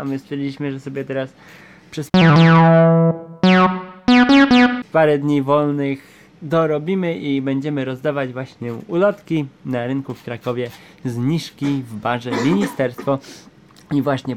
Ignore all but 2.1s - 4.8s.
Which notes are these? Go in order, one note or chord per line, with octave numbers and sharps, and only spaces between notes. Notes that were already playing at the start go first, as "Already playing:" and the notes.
F#3
E3
D3
E3
F#3
B3
C#4
B3